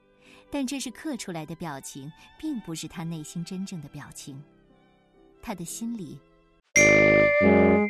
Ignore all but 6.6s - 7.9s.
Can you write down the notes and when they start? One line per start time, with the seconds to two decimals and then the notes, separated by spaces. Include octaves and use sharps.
6.76 G#1 D5 C7 D7
7.41 F#2 G#3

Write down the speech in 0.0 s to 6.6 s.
但这是刻出来的表情，并不是他内心真正的表情。他的心里